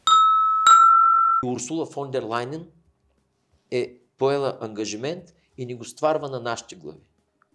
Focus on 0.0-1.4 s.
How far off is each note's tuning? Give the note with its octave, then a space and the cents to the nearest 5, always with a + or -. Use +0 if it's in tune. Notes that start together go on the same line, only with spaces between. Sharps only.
E6 -25
E6 +35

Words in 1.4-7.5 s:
Урсула фон дер Лайнен е поела ангажимент и ни го стварва на нашите глави.